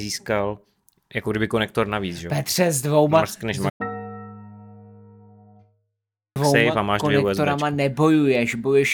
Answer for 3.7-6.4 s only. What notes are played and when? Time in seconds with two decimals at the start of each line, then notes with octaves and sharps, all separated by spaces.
3.80 G#2 A#4 F#5 E6 A#6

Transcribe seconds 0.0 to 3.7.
získal jako kdyby konektor navíc, že jo? Petře, s dvouma, Máš s MagSafe